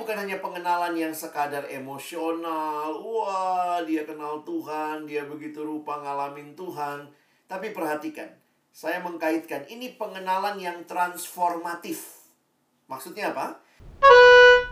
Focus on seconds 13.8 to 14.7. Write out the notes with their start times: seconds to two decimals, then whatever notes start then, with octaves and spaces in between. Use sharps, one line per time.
14.03 C#5
14.10 B4